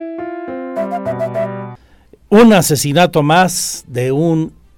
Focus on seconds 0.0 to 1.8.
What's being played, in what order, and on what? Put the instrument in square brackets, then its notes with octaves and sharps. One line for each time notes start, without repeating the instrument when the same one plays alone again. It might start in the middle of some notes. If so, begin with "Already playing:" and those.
Already playing: [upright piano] E4
F4
C4
[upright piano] G3 [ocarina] E5
[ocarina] F5
[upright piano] B2 [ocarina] E5
[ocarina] E5
[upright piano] G3 [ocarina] E5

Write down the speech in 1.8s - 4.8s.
Un asesinato más de un